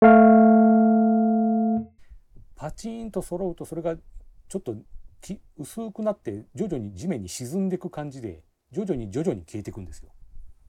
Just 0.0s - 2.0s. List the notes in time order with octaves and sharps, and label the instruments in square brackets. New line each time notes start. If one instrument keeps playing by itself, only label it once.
[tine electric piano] A3 F5